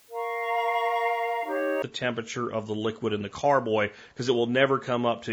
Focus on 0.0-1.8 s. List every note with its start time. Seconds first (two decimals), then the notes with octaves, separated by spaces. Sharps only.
0.09 A#4 F5 A#5 C#6
1.46 D#4 G4 C#5